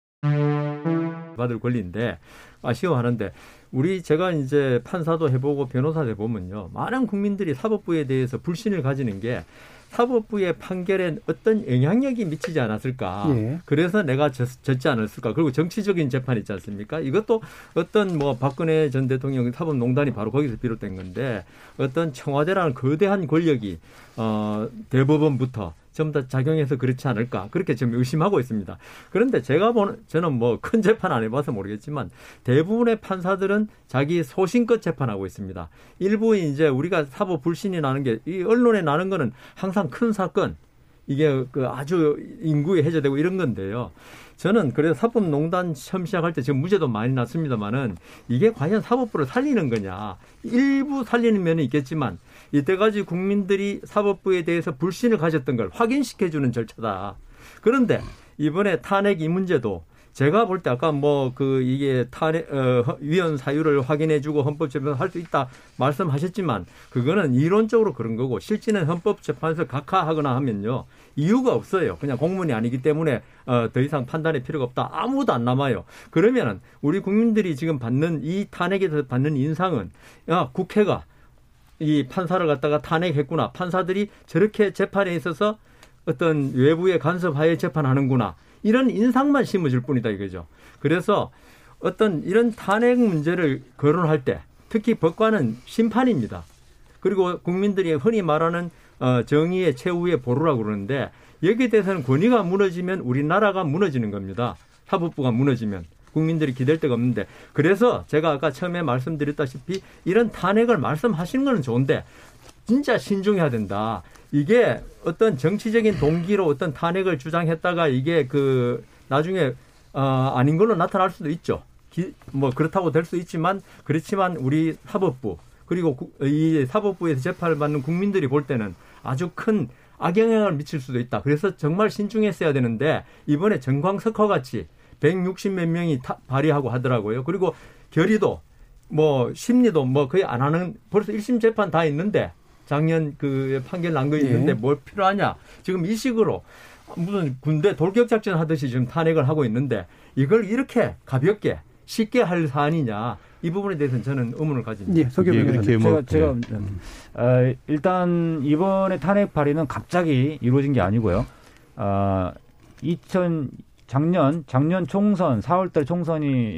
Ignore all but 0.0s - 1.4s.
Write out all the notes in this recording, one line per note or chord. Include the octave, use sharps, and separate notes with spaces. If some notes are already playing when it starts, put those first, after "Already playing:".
D3
E3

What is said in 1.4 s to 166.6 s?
받을 권리인데 아쉬워하는데 우리 제가 이제 판사도 해보고 변호사도 해보면요 많은 국민들이 사법부에 대해서 불신을 가지는 게 사법부의 판결에 어떤 영향력이 미치지 않았을까. 예. 그래서 내가 졌, 지 않았을까. 그리고 정치적인 재판 있지 않습니까? 이것도 어떤 뭐 박근혜 전 대통령 사법농단이 바로 거기서 비롯된 건데 어떤 청와대라는 거대한 권력이 어 대법원부터 전부 다 작용해서 그렇지 않을까 그렇게 지금 의심하고 있습니다. 그런데 제가 보는 저는 뭐큰 재판 안 해봐서 모르겠지만 대부분의 판사들은 자기 소신껏 재판하고 있습니다. 일부 이제 우리가 사법 불신이 나는 게이 언론에 나는 거는 항상 큰 사건 이게 그 아주 인구에 해제되고 이런 건데요. 저는 그래서 사법농단 처음 시작할 때 지금 무죄도 많이 났습니다만은 이게 과연 사법부를 살리는 거냐. 일부 살리는 면이 있겠지만 이때까지 국민들이 사법부에 대해서 불신을 가졌던 걸 확인시켜주는 절차다. 그런데 이번에 탄핵 이 문제도 제가 볼때 아까 뭐그 이게 탄핵 어, 위헌 사유를 확인해주고 헌법재판소 할수 있다 말씀하셨지만 그거는 이론적으로 그런 거고 실제는 헌법재판소 각하하거나 하면요 이유가 없어요. 그냥 공문이 아니기 때문에 어, 더 이상 판단의 필요가 없다. 아무도 안 남아요. 그러면은 우리 국민들이 지금 받는 이 탄핵에서 받는 인상은 야 국회가 이 판사를 갖다가 탄핵했구나. 판사들이 저렇게 재판에 있어서 어떤 외부의 간섭하에 재판하는구나. 이런 인상만 심어줄 뿐이다 이거죠. 그래서 어떤 이런 탄핵 문제를 거론할 때 특히 법관은 심판입니다. 그리고 국민들이 흔히 말하는 어, 정의의 최후의 보루라고 그러는데 여기에 대해서는 권위가 무너지면 우리나라가 무너지는 겁니다. 사법부가 무너지면. 국민들이 기댈 데가 없는데 그래서 제가 아까 처음에 말씀드렸다시피 이런 탄핵을 말씀하시는 거는 좋은데 진짜 신중해야 된다. 이게 어떤 정치적인 동기로 어떤 탄핵을 주장했다가 이게 그 나중에 어 아닌 걸로 나타날 수도 있죠. 기, 뭐 그렇다고 될수 있지만 그렇지만 우리 사법부 그리고 이 사법부에서 재판을 받는 국민들이 볼 때는 아주 큰 악영향을 미칠 수도 있다. 그래서 정말 신중했어야 되는데 이번에 정광석화 같이 160몇 명이 타, 발의하고 하더라고요. 그리고 결의도 뭐 심리도 뭐 거의 안 하는 벌써 1심 재판 다 있는데 작년 그 판결 난거 있는데 네. 뭘 필요하냐. 지금 이 식으로 무슨 군대 돌격 작전 하듯이 지금 탄핵을 하고 있는데 이걸 이렇게 가볍게 쉽게 할 사안이냐. 이 부분에 대해서는 저는 의문을 가집니다. 예, 서교 예, 뭐, 제가, 제가 네. 어, 일단 이번에 탄핵 발의는 갑자기 이루어진 게 아니고요. 어, 2000 작년 작년 총선 4월달 총선이